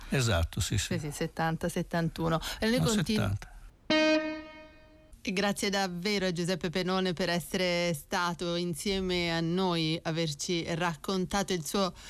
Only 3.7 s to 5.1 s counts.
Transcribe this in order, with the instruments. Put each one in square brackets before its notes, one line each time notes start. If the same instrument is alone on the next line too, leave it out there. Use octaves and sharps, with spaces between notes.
[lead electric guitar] D#4